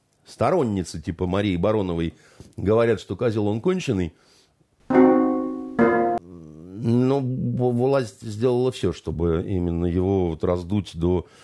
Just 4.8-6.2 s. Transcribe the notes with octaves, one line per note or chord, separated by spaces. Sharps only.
C4 D#4 F#4
A#3 F4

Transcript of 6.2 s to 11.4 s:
ну, власть сделала все, чтобы именно его вот раздуть до